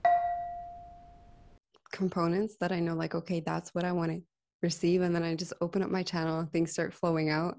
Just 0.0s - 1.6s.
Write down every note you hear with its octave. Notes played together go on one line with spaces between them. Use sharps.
F5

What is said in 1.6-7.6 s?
components that I know, like, okay, that's what I want to receive. And then I just open up my channel and things start flowing out.